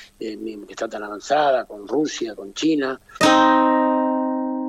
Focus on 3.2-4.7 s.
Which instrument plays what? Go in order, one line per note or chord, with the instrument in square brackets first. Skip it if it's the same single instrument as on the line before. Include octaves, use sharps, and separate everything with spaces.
[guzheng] C4 D#4 D#5